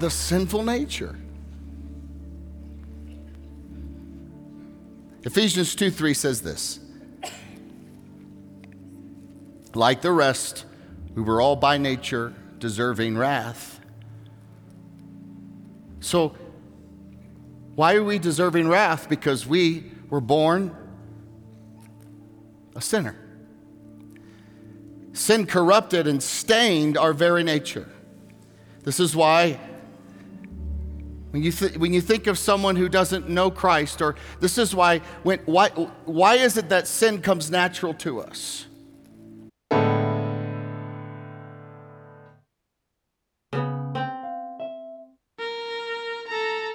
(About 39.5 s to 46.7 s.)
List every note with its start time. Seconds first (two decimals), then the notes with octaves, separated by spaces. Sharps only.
39.71 A2 D3 G#3 B3 E4 A4
43.53 C#3 B3
43.95 C4
44.23 F5
44.60 E5
45.40 A#4
46.28 A4 A#5